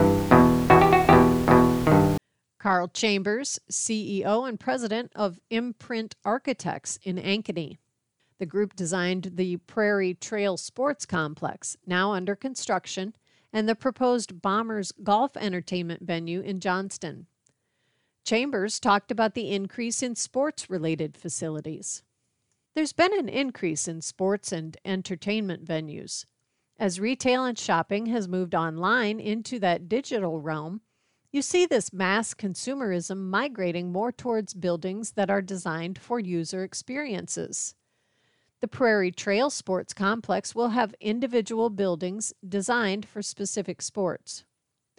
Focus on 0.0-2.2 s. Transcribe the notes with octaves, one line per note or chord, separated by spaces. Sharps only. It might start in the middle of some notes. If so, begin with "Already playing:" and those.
Already playing: G2 E3
E2 B2
E2 B2 F#4
G4
F#4
E2 B2 G4
E2 B2
G2 D#3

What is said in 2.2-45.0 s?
Carl Chambers, CEO and president of Imprint Architects in Ankeny. The group designed the Prairie Trail Sports Complex, now under construction, and the proposed Bombers golf entertainment venue in Johnston. Chambers talked about the increase in sports related facilities. There's been an increase in sports and entertainment venues. As retail and shopping has moved online into that digital realm, you see this mass consumerism migrating more towards buildings that are designed for user experiences. The Prairie Trail Sports Complex will have individual buildings designed for specific sports.